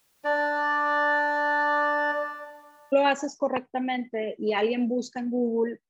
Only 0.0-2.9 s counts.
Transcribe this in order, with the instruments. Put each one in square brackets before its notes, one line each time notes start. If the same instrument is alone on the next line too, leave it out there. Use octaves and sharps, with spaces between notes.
[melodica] D4 D5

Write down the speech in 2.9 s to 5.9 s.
lo haces correctamente y alguien busca en Google,